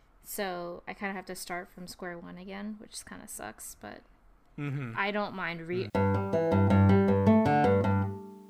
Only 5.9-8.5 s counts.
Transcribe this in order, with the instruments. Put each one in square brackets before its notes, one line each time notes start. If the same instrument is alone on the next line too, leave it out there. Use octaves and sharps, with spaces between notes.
[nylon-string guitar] G2
G3
E3
G2
G2
G3
G2
A3
D3
G2
G2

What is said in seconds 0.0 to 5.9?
So I kind of have to start from square one again, which kind of sucks. But Mm-hmm. I don't mind re.